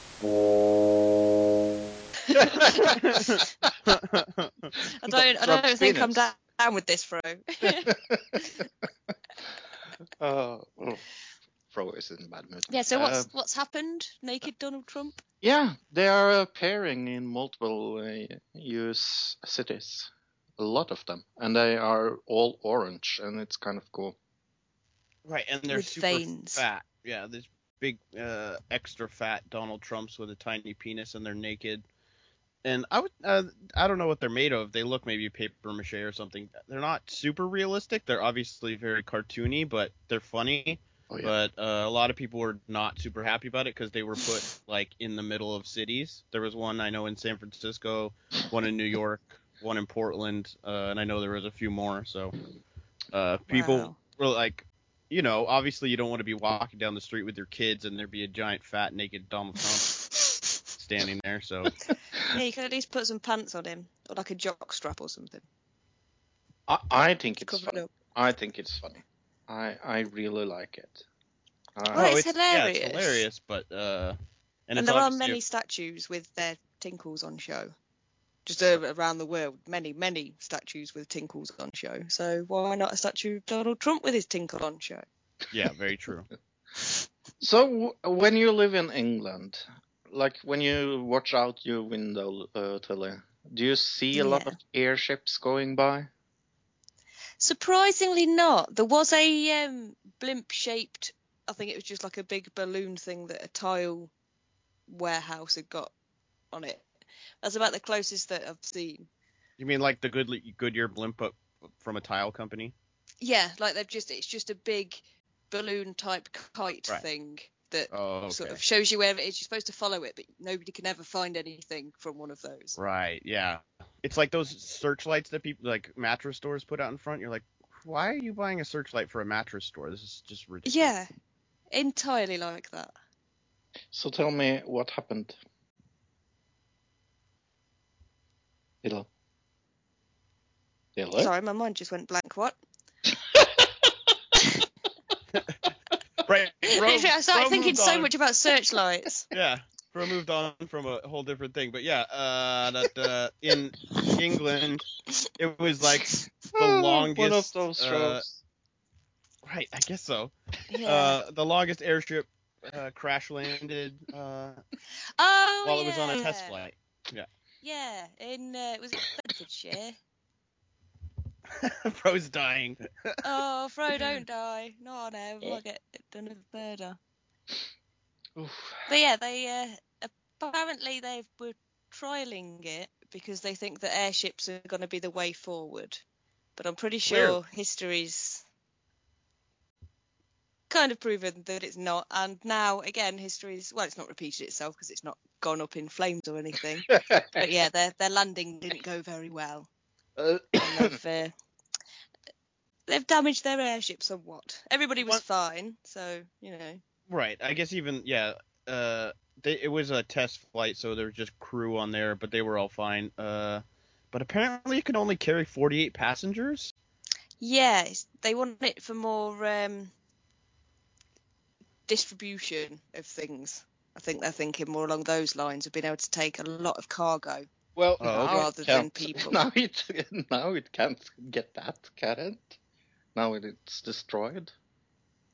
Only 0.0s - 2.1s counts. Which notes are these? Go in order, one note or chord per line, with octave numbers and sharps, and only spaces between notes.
G#2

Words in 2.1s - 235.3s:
I Don't don't. I don't think I'm down, down with this, Fro. Uh, oh, Fro is in a bad mood. yeah. So Uh, what's what's happened? Naked Donald Trump. Yeah, they are appearing in multiple uh, U.S. cities. A lot of them, and they are all orange, and it's kind of cool. Right, and they're With super veins. fat. Yeah, there's big, uh, extra fat Donald Trumps with a tiny penis, and they're naked. And I would, uh, I don't know what they're made of. They look maybe paper mache or something. They're not super realistic. They're obviously very cartoony, but they're funny. Oh yeah, But uh, a lot of people were not super happy about it because they were put like in the middle of cities. There was one I know in San Francisco, one in New York, one in Portland, uh, and I know there was a few more. So uh, people Wow. were like, you know, obviously you don't want to be walking down the street with your kids and there be a giant fat naked Donald Trump standing there. So Yeah, you could at least put some pants on him, or like a jock strap or something. I, I think it's Cover it funny. I think it's funny. I I really like it. Uh, Well, it's Yeah, hilarious. it's hilarious, but uh, and, And, there are many statues with their tinkles on show. Just uh, around the world, many, many statues with tinkles on show. So why not a statue of Donald Trump with his tinkle on show? yeah, very true. So w- when you live in England, like when you watch out your window, uh, Tilly, do you see a lot of airships going by? Surprisingly not. There was a um, blimp shaped, I think it was just like a big balloon thing that a tile warehouse had got on it. That's about the closest that I've seen. You mean like the good Goodyear blimp up from a tile company? Yeah, like they've just, it's just a big balloon type kite Right. thing that Oh, okay. sort of shows you where it is. You're supposed to follow it, but nobody can ever find anything from one of those. Right, yeah. It's like those searchlights that people like mattress stores put out in front. You're like, why are you buying a searchlight for a mattress store? This is just ridiculous. Yeah, entirely like that. So tell me what happened. Hello. Hello. Sorry, my mind just went blank. What? Right. Bro, I started Bro thinking moved so on. much about searchlights. Yeah. Bro moved on from a whole different thing, but yeah, uh, that uh, in England, it was like the Oh, longest. One of those uh, right, I guess so. Yeah. Uh, the longest airship uh, crash landed uh, oh, while yeah. it was on a test flight. Yeah, in uh, was it Bedfordshire? Bro's dying. oh, Fro, don't die. No, no, we'll get done with murder. Oof. But yeah, they uh, apparently they were trialing it because they think that airships are going to be the way forward. But I'm pretty sure history's kind of proven that it's not. And now, again, history is well, it's not repeated itself because it's not gone up in flames or anything. but yeah, their their landing didn't go very well. Uh, And they've, uh, they've damaged their airship somewhat. Everybody was What- fine, so you know. Right. I guess even yeah. Uh, they, it was a test flight, so there was just crew on there, but they were all fine. Uh, but apparently it can only carry 48 passengers. Yeah, they want it for more um, distribution of things. I think they're thinking more along those lines of being able to take a lot of cargo. well, Oh, now okay. it Rather than people. Now it now it can't get that, can it? Now it's destroyed.